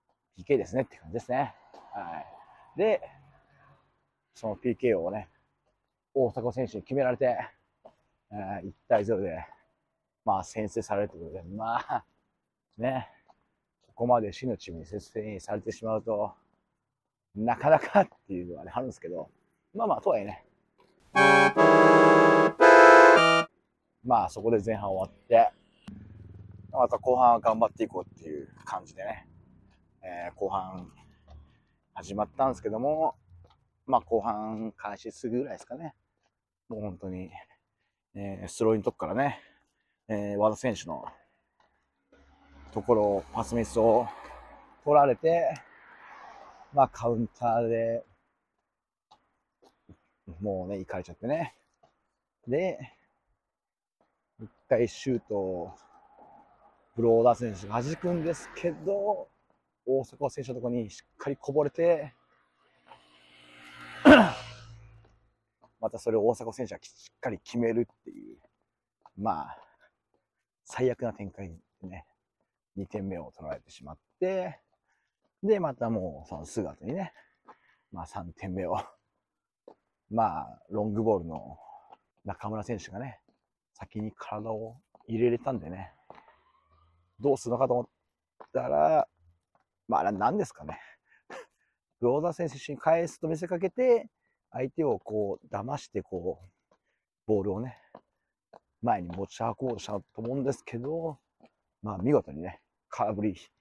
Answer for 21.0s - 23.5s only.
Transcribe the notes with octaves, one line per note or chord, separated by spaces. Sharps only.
C#3 G3 G5 G#5 C#6
D#3 E3 G3 E4 G#4 C#5
E4 F4 G#4 A4 B4 C5
E3 D#5 D6 F6